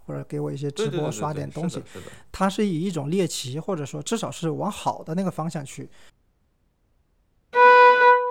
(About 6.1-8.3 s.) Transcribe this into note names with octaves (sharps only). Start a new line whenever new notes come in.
B4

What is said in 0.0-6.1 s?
或者给我一些直播刷点东西。他，是以一种猎奇，或者说至少是往好的那个方向去，